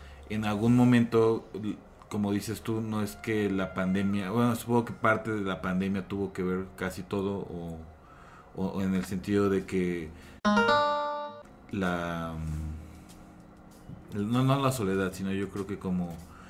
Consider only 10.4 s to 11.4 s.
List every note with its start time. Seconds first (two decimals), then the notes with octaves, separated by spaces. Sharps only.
10.45 G#3
10.57 A#4
10.68 D4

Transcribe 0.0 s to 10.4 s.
en algún momento como dices tú, no es que la pandemia, bueno, supongo que parte de la pandemia tuvo que ver casi todo, o, o- o en el sentido de que